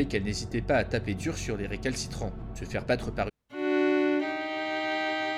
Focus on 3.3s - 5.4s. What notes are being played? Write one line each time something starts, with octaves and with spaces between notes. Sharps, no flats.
D4 F#4
D#4 G4